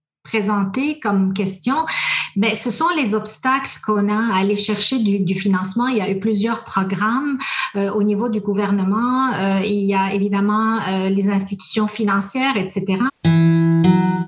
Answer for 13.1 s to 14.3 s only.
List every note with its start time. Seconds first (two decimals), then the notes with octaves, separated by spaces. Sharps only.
13.24 E3
13.84 F#3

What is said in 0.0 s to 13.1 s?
présenter comme question, ben, ce sont les obstacles qu'on a à aller chercher du, financement. Il y a eu plusieurs programmes euh, au niveau du gouvernement. Euh, il y a évidemment euh, les institutions financières, etc.